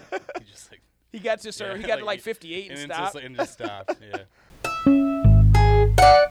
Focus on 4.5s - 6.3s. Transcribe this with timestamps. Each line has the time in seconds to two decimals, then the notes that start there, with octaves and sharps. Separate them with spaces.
4.65 E5
4.86 C#4
5.24 G#1
5.55 G#4
5.98 D5 F#5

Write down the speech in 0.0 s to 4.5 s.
he just like He got to serve. yeah, he got to like 58 and, and stop. Just, and just stopped. Yeah.